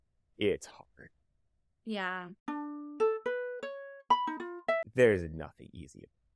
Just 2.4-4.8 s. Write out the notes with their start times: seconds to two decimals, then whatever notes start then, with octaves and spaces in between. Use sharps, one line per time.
2.48 D4
3.00 A4
3.26 B4
3.63 C#5
4.10 B5
4.27 D#4
4.40 F4
4.68 E5